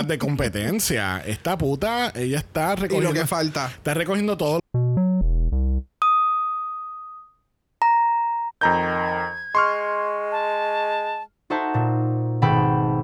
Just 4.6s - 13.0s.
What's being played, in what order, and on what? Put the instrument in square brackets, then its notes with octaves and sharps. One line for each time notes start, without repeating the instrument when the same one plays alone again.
[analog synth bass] B2
F#3
E1
C2
[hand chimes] D#6
A#5
[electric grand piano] F2 A#5 G6 [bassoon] D#3 [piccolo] G#6
[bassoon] G#3 [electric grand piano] C6 C#6 F6
[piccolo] A5
[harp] D#4 F#4 A4 C5 E5 A5
A#2
G#1 B2 A3 A4 G5 B5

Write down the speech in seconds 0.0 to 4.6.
de competencia. Esta puta, ella está Y recogiendo. lo que falta. Está recogiendo todos